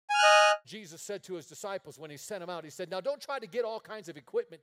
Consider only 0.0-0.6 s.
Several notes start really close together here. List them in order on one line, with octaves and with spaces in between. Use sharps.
G#5 F6 F#6 D#5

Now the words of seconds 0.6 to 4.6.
Jesus said to his disciples when he sent them out, He said, Now don't try to get all kinds of equipment